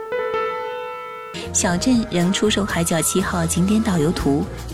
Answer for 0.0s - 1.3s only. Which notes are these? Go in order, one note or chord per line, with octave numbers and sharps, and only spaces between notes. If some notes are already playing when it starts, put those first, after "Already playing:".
Already playing: A4
B4
A4
A4